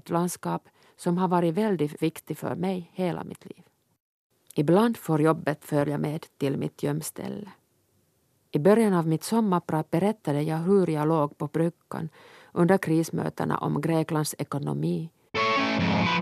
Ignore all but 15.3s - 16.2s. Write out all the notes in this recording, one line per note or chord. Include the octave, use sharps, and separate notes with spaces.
A4 C#5
A3 C#4
F2 G#2
F3 B4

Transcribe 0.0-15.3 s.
ett landskap som har varit väldigt viktigt för mig hela mitt liv. Ibland får jobbet följa med till mitt gömställe. I början av mitt sommarprat berättade jag hur jag låg på bryggan under krismötena om Greklands ekonomi